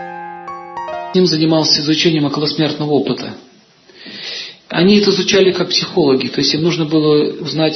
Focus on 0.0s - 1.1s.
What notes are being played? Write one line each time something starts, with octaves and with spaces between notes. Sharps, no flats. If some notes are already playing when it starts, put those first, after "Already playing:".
Already playing: F3 C5 G5 G#5
C#6
A#5
D#5
F5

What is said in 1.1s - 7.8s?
ним занимался изучением околосмертного опыта. Они это изучали как психологи, то есть им нужно было узнать,